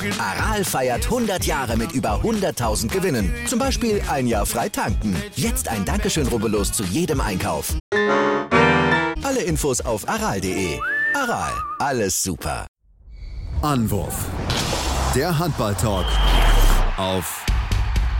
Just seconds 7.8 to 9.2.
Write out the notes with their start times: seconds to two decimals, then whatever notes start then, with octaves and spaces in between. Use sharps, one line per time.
7.92 G#3 A6
8.06 D2 G2 C#3
8.51 E2 D3 G3 A#3
8.91 E3 E4 A#4 A6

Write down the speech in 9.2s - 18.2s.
Alle Infos auf aral.de. Aral, alles super. Anwurf. Der Handball-Talk auf